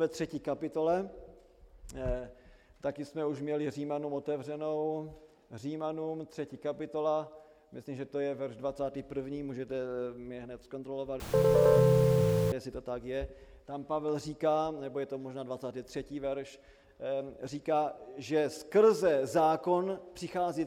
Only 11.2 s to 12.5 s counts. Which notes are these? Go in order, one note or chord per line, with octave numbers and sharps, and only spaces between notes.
C3 E3 A4 C5
A4 C5
B4 D5
A4 C5
C3 E3
A2 E3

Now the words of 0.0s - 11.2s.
ve třetí kapitole, eh, taky jsme už měli Římanům otevřenou, Římanům třetí kapitola, myslím, že to je verš 21. Můžete mě hned zkontrolovat,